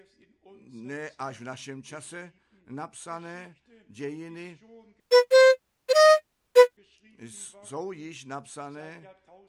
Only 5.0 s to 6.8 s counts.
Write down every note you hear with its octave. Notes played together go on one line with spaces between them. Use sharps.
B4
C5
C5
D#5
B4